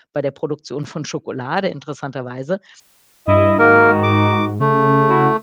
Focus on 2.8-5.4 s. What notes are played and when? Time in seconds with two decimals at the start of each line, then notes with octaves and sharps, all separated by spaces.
3.27 G2 E4 D#5
3.59 G#2 D#3 A#3 D#4 F#4 A#4
4.03 D6
4.60 C#3 A3
5.09 E4 F#4